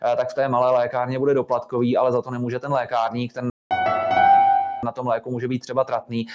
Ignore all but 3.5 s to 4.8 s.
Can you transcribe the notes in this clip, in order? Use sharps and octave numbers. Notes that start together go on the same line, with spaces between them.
F#5
E5
F#5
G5